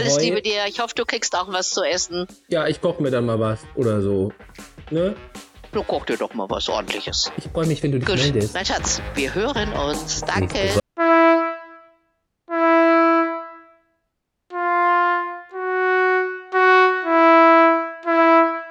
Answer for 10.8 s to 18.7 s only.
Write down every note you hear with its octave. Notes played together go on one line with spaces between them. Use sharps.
E4
E4
F4
F#4
F#4
E4
E4